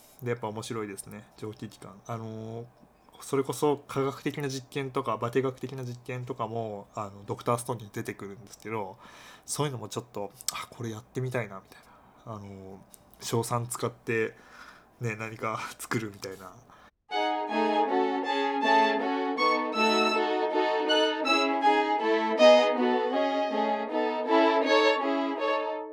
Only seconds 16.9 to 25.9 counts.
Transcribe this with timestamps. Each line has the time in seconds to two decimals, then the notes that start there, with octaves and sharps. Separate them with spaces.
17.12 D#4 G#4 F#5
17.50 A3 D#4 G#4 G#5
17.87 C#4 F#4 A4
18.25 C#4 G#4 A5
18.62 A3 C#4 G#4 A5
18.99 C#4 F#4 A4
19.37 B3 D#4 A4 C#6
19.75 A3 D#4 F#4 A4 E6
20.13 D#4 F#4 A4
20.51 D#4 F#4 A4
20.88 D#4 A4 F#6
21.25 C#4 E4 G#4 E6
21.62 D#4 G#4 G#5
22.00 A3 E4 A4
22.38 B3 D#4 G#4 D#5
22.76 B3 F#4 A4
23.13 C#4 G#4 D#5
23.50 A3 C#4 G#4
23.88 B3 D#4 A4
24.26 C#4 E4 A4
24.63 D#4 A4 C#5
25.01 C#4 E4 G#4
25.38 D#4 A4 C#5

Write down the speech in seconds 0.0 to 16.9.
でやっぱ面白いですね蒸気機関あのー、それこそ科学的な実験とか化学的な実験とかもあのドクターストーンに出てくるんですけどそういうのもちょっとあこれやってみたいなみたいな。あのー、硝酸使ってね何か 作るみたいな。